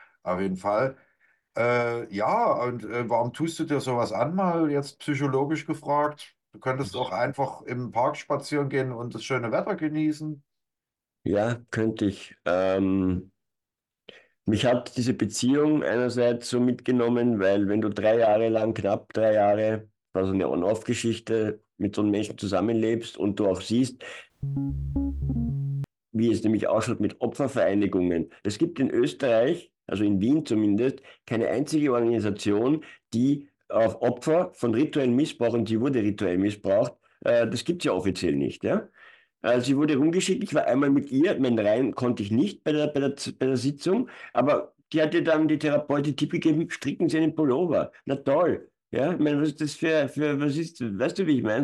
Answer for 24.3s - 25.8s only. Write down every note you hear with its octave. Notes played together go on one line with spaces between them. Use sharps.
C#3
C#4
C#2
C#2 C#4
C#3
C4
A#3
C#3